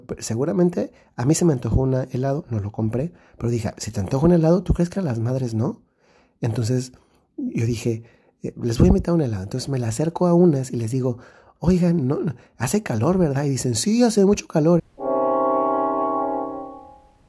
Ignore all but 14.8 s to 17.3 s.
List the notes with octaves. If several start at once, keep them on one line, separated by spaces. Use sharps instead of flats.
C3 D#3 C4 C#4